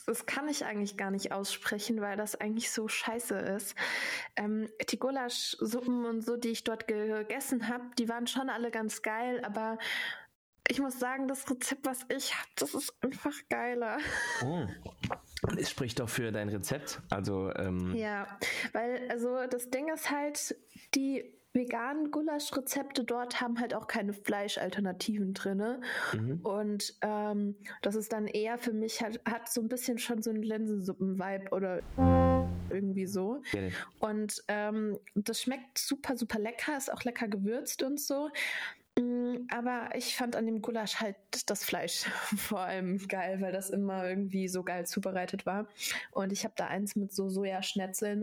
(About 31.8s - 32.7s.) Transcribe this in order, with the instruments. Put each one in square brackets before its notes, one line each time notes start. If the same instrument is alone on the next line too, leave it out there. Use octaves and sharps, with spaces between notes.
[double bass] F2 [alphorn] C4